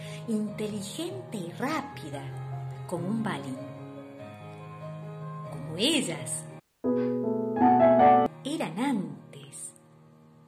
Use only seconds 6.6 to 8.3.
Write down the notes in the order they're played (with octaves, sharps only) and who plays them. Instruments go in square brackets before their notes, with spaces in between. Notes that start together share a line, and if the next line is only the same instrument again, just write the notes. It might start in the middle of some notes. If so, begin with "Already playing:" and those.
[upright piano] B2 G#4 B4
A3
G#5
B2 F#5 A5
E5 G#5
A3 D5 F#5